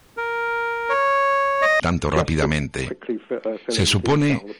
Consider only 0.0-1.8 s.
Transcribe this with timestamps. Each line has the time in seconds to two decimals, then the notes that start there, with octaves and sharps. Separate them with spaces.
0.17 A#4
0.89 C#5
1.62 D#5